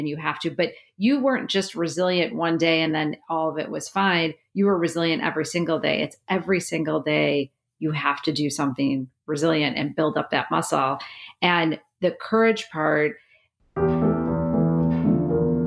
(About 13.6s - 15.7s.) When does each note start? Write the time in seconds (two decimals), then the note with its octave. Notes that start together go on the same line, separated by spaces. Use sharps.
13.76 E2 G4
14.02 E3 A3 A4
14.27 E2
14.53 E3 A3
14.78 E2
15.03 D3 F3 A3
15.29 E2 A#4